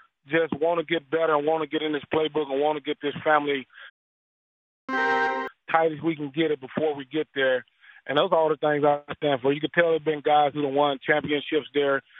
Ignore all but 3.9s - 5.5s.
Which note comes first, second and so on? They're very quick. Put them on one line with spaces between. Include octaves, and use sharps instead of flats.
C4 G4 A#4